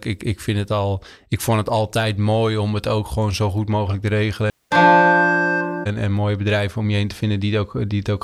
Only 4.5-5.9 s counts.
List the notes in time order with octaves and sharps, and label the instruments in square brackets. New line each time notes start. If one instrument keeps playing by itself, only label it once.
[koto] F3 D4 [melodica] C5